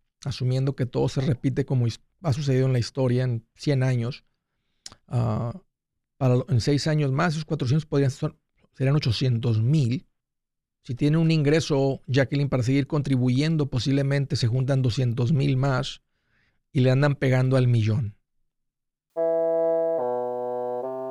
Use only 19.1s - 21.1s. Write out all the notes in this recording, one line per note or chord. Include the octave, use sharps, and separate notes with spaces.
E3
B2
C3